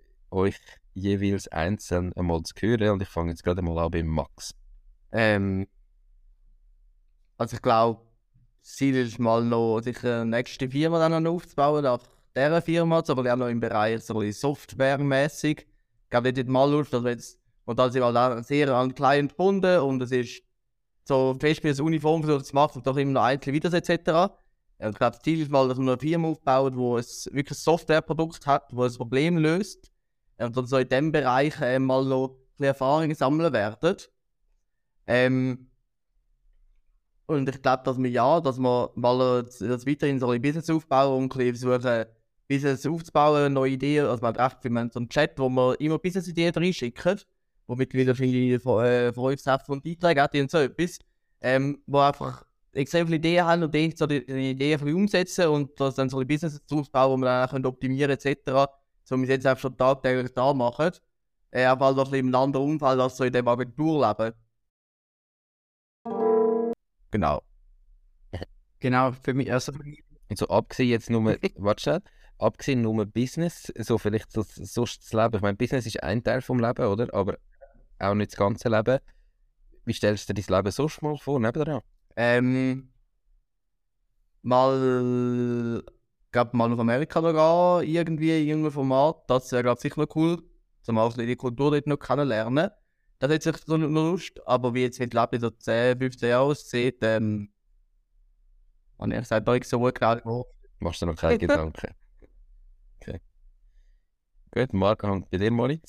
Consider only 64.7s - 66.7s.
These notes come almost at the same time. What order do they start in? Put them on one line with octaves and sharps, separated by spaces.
A#3 G3 A4 E4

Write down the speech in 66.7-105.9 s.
Genau. Genau, für mich, also Und so abgesehen jetzt nur, warte schnell, abgesehen nur Business, so vielleicht so, so das Leben. Ich meine, Business ist ein Teil vom Leben, oder? Aber auch nicht das ganze Leben. Wie stellst du dir dein Leben sonst mal vor, nebenan? Ähm, mal, glaub mal nach Amerika noch gehen, irgendwie in irgendeinem Format. Das wäre, glaub sicher noch cool. Zum auch die Kultur dort noch kennenlernen. Das hätte sich so noch Lust. Aber wie jetzt mit Leben so 10, 15 Jahren aussieht, ähm, und ich sage, da ich so gut genau. Machst du noch keine Gedanken? Okay. Gut, Marco, bei dir, Moritz?